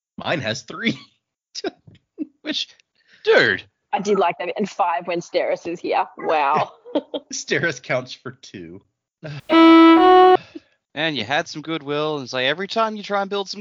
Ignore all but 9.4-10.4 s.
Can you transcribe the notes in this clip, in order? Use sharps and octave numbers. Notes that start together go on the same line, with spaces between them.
E4
F#4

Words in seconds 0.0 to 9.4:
Mine has three. Which, dude, I did like that. And five when Steris is here. Wow. Steris counts for two.